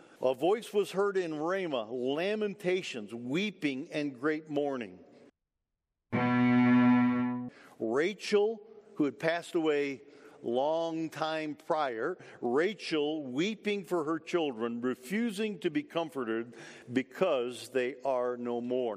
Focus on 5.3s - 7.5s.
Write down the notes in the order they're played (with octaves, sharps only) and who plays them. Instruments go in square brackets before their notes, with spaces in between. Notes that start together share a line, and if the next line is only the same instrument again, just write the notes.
[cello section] B2